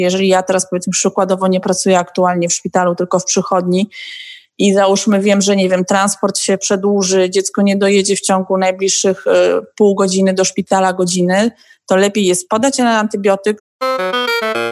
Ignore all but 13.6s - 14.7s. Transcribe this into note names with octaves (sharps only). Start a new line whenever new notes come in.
C4
F#3
B3
A#4
A3
A#2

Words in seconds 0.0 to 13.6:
jeżeli ja teraz powiedzmy przykładowo nie pracuję aktualnie w szpitalu, tylko w przychodni, i załóżmy wiem, że nie wiem, transport się przedłuży, dziecko nie dojedzie w ciągu najbliższych y, pół godziny do szpitala godziny, to lepiej jest podać na antybiotyk